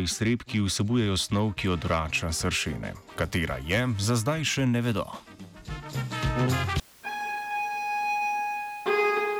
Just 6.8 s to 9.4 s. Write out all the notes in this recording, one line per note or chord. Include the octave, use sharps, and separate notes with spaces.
G#5
G#5
G#4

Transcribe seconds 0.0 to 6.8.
iztrebki vsebujejo snov, ki odvrača sršene. Katera je, za zdaj še ne vedo. Thank